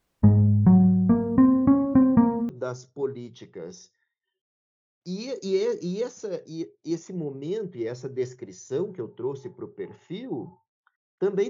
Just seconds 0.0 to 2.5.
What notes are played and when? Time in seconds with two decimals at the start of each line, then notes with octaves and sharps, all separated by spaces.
0.23 G#2 G#3
0.67 F#3
1.09 A#3
1.38 C4
1.67 C#4
1.95 C4
2.17 A#3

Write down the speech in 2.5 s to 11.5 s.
das políticas. E, e, e, essa, e esse momento e essa descrição que eu trouxe para o perfil também